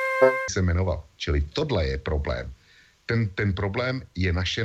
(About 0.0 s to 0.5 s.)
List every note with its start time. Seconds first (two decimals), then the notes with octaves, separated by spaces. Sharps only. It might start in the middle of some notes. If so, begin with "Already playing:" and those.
Already playing: C5
0.22 C3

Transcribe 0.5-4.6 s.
se jmenoval. Čili tohle je problém. Ten, ten problém je naše